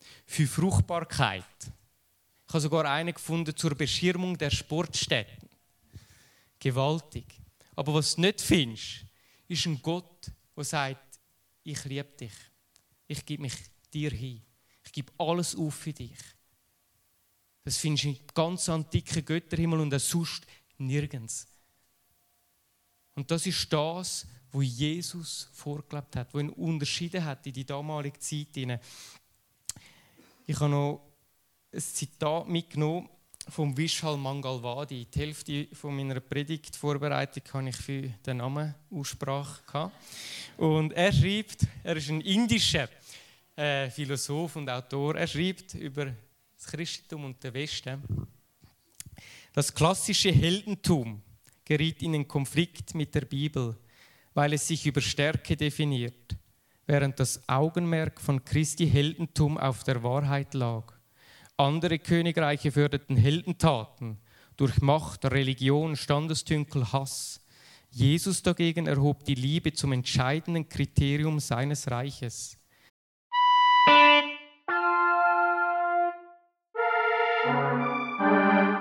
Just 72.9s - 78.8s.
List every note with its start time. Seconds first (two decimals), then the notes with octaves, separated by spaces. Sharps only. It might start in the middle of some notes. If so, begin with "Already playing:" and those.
73.34 B5
73.88 D4
74.68 F4 A5 F6
76.74 A4 A#4 F5
77.43 C#3 B3
77.78 D6
78.18 G3 G#3 D4 D5 G5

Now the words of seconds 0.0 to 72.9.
für Fruchtbarkeit. Ich habe sogar einen gefunden zur Beschirmung der Sportstätten. Gewaltig. Aber was du nicht findest, ist ein Gott, der sagt, ich liebe dich. Ich gebe mich dir hin. Ich gebe alles auf für dich. Das findest du im ganz antiken Götterhimmel und sonst nirgends. Und das ist das, wo Jesus vorgelebt hat, wo ihn unterschieden hat in die damalige Zeit. Ich habe noch ein Zitat mitgenommen vom Vishal Mangalwadi. Die Hälfte von meiner Predigtvorbereitung habe ich für den Namen Aussprache Und er schreibt, er ist ein indischer äh, Philosoph und Autor. Er schreibt über das Christentum und den Westen. Das klassische Heldentum geriet in den Konflikt mit der Bibel, weil es sich über Stärke definiert, während das Augenmerk von Christi Heldentum auf der Wahrheit lag. Andere Königreiche förderten Heldentaten durch Macht, Religion, Standestünkel, Hass. Jesus dagegen erhob die Liebe zum entscheidenden Kriterium seines Reiches.